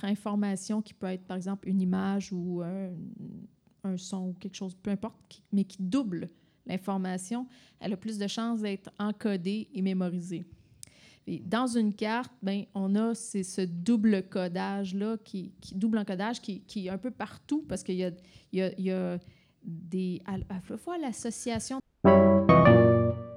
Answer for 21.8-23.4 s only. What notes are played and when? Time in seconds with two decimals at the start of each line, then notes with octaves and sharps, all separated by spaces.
22.04 F#2 G3 E4 C#5 B5
22.49 C2 F2 E3 D#5 C#6
22.65 F#2 A#2 D5